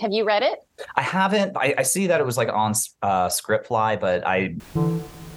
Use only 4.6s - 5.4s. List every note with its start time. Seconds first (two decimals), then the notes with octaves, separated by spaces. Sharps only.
4.75 D3 E3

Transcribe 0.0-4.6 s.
Have you read it? I haven't. I, I see that it was like on uh, Scriptfly, but I